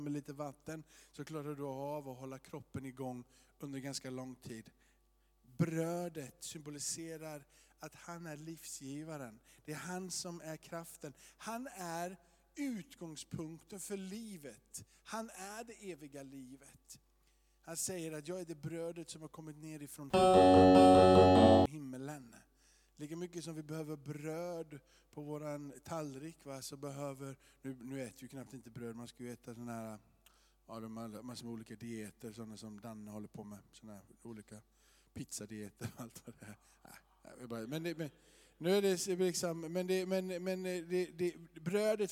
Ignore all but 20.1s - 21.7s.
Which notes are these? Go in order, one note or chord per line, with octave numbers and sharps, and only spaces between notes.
F#3
F#2
F#2
F#3
F#2
F#2
A2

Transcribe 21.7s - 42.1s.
himmelen. Lika mycket som vi behöver bröd på våran tallrik, va, så behöver, nu, nu äter vi knappt inte bröd, man ska ju äta sådana här, ja, de har massor med olika dieter, sådana som Danne håller på med, sådana här olika pizzadieter och allt vad det är. Men, det, men nu är det liksom, men, det, men, men det, det, brödet